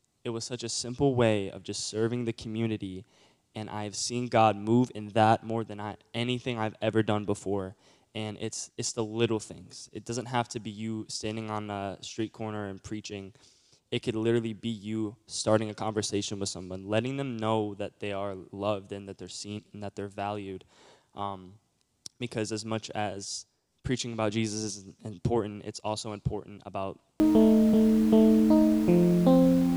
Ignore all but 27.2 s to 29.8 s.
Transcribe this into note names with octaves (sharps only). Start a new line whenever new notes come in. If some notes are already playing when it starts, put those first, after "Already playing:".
Already playing: A3 D#4
A3
A3
A3
D#4
F3
C4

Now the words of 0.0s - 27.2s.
it was such a simple way of just serving the community. And I've seen God move in that more than I, anything I've ever done before. And it's, it's the little things. It doesn't have to be you standing on a street corner and preaching. It could literally be you starting a conversation with someone, letting them know that they are loved and that they're seen and that they're valued. Um, because as much as preaching about Jesus is important, it's also important about